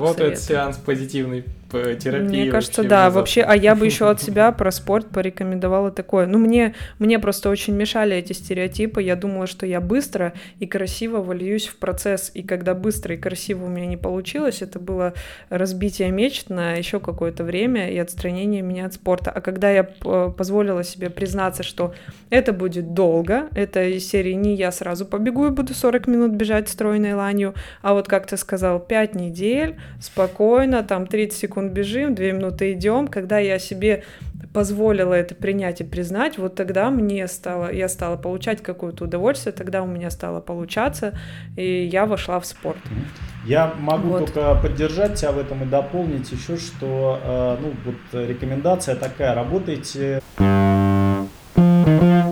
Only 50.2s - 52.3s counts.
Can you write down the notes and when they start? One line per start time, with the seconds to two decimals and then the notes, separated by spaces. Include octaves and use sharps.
50.40 G2
51.57 F3
51.86 D#3
52.01 F3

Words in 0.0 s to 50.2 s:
Вот совет. этот сеанс позитивной терапии. Мне кажется, да, внезапно. вообще, а я бы еще от себя про спорт порекомендовала такое. Ну, мне, мне просто очень мешали эти стереотипы. Я думала, что я быстро и красиво вольюсь в процесс. И когда быстро и красиво у меня не получилось, это было разбитие мечт на еще какое-то время и отстранение меня от спорта. А когда я п- позволила себе признаться, что это будет долго, это из серии не я сразу побегу и буду 40 минут бежать стройной ланью, а вот как ты сказал, 5 недель, спокойно, там 30 секунд бежим, 2 минуты идем, когда я себе позволила это принять и признать, вот тогда мне стало, я стала получать какое-то удовольствие, тогда у меня стало получаться, и я вошла в спорт. Я могу Вот. только поддержать тебя в этом и дополнить еще, что э, ну, вот рекомендация такая, работайте